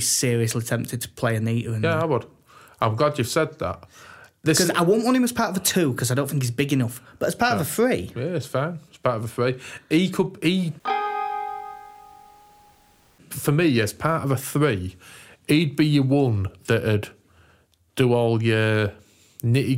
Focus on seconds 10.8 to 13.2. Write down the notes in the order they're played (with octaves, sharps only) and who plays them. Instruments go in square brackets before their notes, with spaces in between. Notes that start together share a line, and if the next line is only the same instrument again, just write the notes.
[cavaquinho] G#4 G5 D#6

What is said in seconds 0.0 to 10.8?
seriously tempted to play Anita in Yeah, I would. I'm glad you've said that. Because I won't want him as part of a two because I don't think he's big enough. But as part of a three, yeah, it's fine. It's part of a three. He could, he